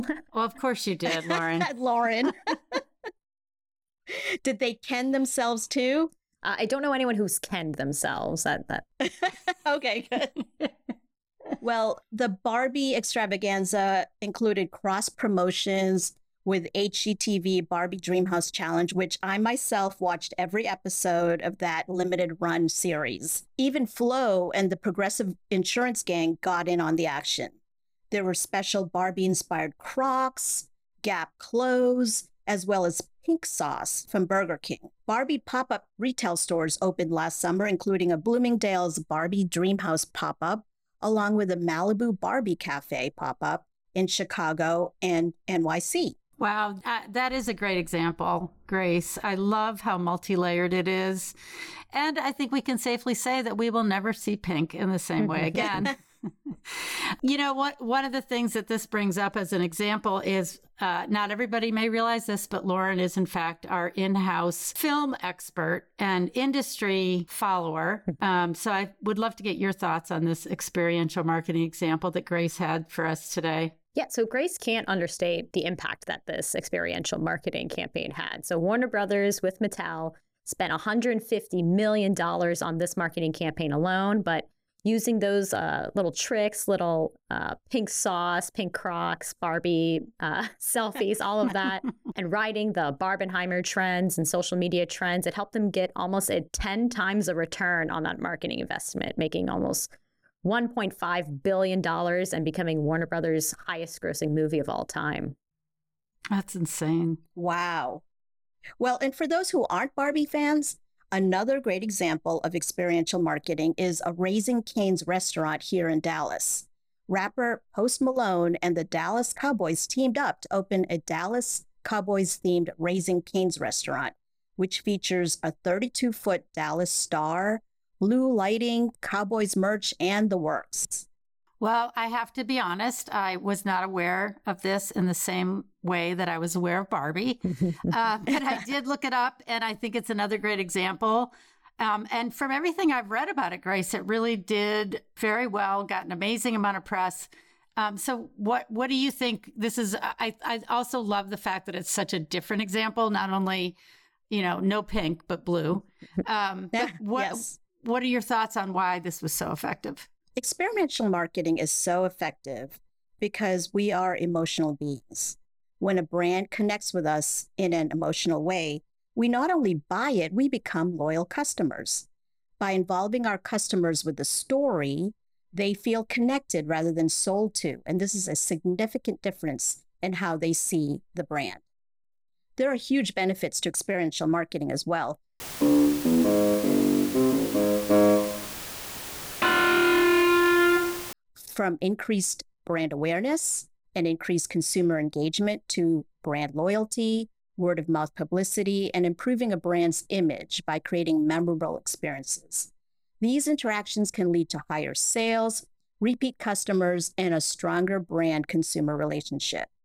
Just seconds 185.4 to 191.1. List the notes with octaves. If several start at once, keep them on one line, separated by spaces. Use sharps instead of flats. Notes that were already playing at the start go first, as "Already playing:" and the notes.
D2
E2
G#2
G1
C3
A1
G#2
G#2
F4 F#5